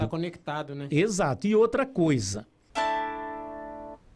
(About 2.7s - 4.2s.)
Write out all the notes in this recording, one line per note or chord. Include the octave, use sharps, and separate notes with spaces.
A3 D4 E4 A5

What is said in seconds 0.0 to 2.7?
Tá conectado, né? Exato. E outra coisa,